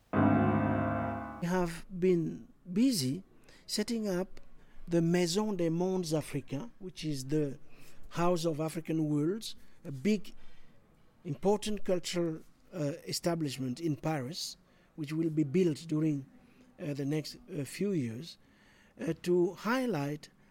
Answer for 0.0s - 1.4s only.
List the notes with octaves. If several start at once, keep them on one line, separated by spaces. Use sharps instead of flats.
G#1 D2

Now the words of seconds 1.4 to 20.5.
have been busy setting up the Maison des Mondes Africains, which is the House of African Worlds, a big, important cultural uh, establishment in Paris, which will be built during uh, the next uh, few years, uh, to highlight